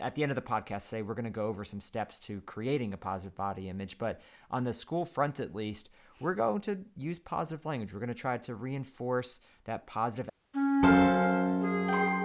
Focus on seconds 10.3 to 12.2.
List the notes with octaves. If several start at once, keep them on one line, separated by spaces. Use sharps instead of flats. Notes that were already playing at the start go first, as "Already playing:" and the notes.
C#4
F#2 A4 C5 F5
G#4
G5 C6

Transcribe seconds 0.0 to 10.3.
at the end of the podcast today, we're going to go over some steps to creating a positive body image. But on the school front, at least, we're going to use positive language. We're going to try to reinforce that positive